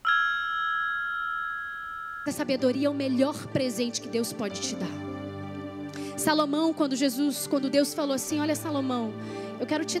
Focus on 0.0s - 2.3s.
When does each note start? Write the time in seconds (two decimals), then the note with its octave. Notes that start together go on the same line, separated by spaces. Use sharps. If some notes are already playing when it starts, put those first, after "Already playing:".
0.05 E6 F6 G#6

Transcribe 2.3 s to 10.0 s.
a sabedoria é o melhor presente que Deus pode te dar. Salomão, quando Jesus, quando Deus falou assim: Olha, Salomão, eu quero te